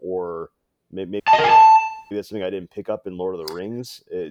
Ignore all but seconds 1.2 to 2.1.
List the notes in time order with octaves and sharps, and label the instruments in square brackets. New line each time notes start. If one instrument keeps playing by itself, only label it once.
[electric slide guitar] A5
D#5
A#4
G#5
A5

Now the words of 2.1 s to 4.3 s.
that's something I didn't pick up in Lord of the Rings. It